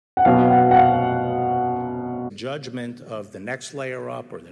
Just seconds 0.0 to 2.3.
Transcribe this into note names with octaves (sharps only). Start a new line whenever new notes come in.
F#5
B2 F#3 B3 F5
F#5
F#5
F5